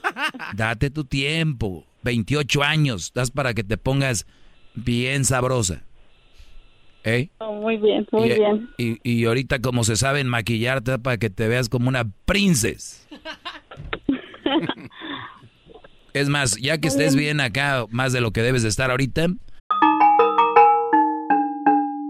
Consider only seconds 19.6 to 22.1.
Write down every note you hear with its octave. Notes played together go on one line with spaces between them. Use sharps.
D#6
D#4 A#5 D6
G#5 B5
A#4 B5 D#6
A#5 D6
A#4 G#5 B5
D#4
D4
D4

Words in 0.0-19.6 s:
Date tu tiempo. 28 años. Das para que te pongas bien sabrosa. ¿Eh? Oh, muy bien, muy y, bien. Y, y ahorita como se sabe en maquillarte para que te veas como una princesa. es más, ya que estés bien acá, más de lo que debes de estar ahorita,